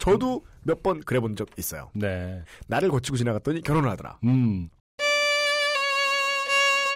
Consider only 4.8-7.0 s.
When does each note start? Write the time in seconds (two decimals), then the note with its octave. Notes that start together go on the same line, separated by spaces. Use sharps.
5.01 D5
5.75 C#5
6.49 C#5